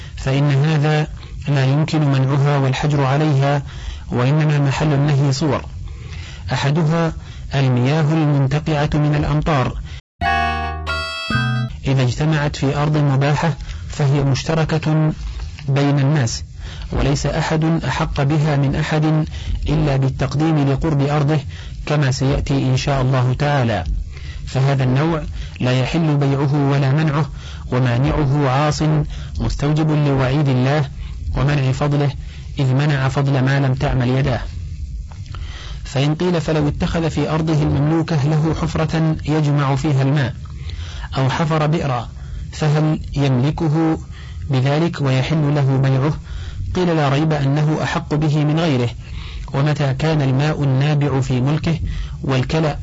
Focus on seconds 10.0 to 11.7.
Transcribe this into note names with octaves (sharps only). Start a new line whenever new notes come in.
D#2 A#3 F#4 F5 G5 G#6
E5 C#6 F6
B2 A3 D#6 F#6 G6